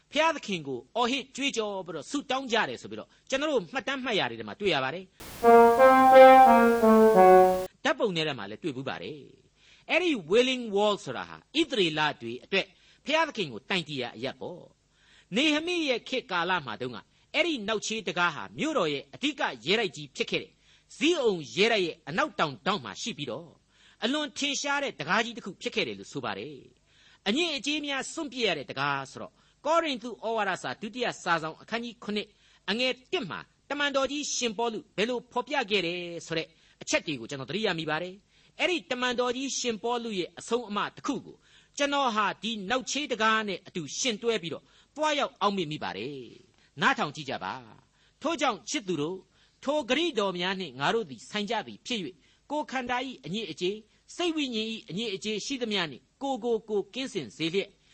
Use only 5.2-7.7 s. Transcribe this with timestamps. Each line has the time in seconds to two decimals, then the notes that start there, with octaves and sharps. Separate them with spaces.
5.43 A#3
5.77 C4
6.12 C4
6.46 A#3
6.81 A3
7.16 F#3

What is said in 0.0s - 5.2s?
ဖျားသခင်ကိုအော်ဟစ်ကြွေးကြော်ပြီးတော့ဆုတောင်းကြတယ်ဆိုပြီးတော့ကျွန်တော်တို့မှတ်တမ်းမှတ်ရတယ်မှာတွေ့ရပါတယ်